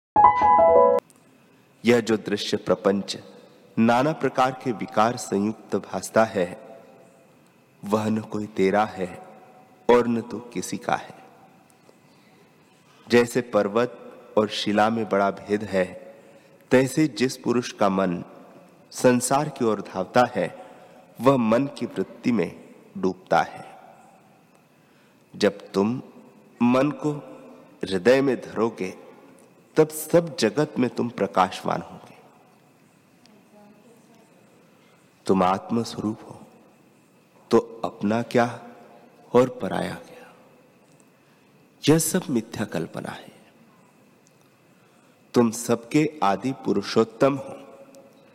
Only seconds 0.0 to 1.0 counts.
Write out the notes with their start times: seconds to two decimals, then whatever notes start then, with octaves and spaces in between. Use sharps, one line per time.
0.16 G#5
0.24 B5
0.42 G#5
0.58 E5
0.68 B4
0.76 C#5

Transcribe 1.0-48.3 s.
यह जो दृश्य प्रपंच नाना प्रकार के विकार संयुक्त भासता है, वह न कोई तेरा है। और न तो किसी का है। जैसे पर्वत और शिला में बड़ा भेद है, तैसे जिस पुरुष का मन संसार की ओर धावता है, वह मन की वृत्ति में डूबता है। जब तुम मन को हृदय में धरोगे, तब सब जगत में तुम प्रकाशवान होगे। तुम आत्म स्वरूप हो तो अपना क्या और पराया गया। यह सब मिथ्या कल्पना है। तुम सबके आदि पुरुषोत्तम हो।